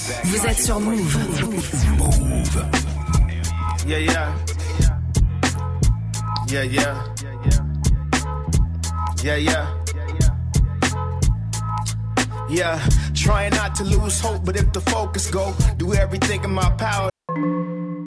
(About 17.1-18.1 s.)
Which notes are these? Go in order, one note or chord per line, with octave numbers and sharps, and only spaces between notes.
E3
D4
F3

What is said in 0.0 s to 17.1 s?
Vous êtes sur Mouv'. Yeah, yeah. Yeah, yeah. Yeah, yeah. Yeah, trying not to lose hope, but if the focus go, do everything in my power